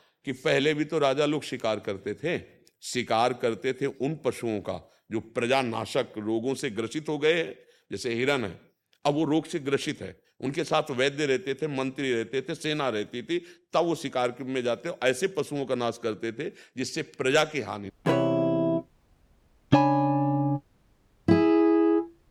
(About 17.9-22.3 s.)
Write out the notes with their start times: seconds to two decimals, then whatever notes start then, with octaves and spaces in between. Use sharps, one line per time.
18.06 E2 C3 E4 B4 C#5
19.73 C#3 D4 C#5 G#5 B5
21.28 E4 G#4